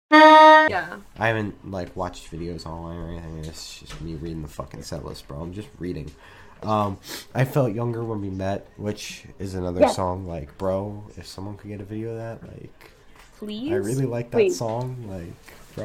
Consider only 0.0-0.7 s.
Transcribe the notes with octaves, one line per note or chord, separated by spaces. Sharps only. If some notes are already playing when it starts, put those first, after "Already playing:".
D#4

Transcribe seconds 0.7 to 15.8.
Yeah. I haven't like watched videos online or anything. It's just me reading the fucking set list, bro. I'm just reading. Um, I felt younger when we met, which is another Yeah. song. Like, bro, if someone could get a video of that, like, Please. I really like that Please. song. Like, bro.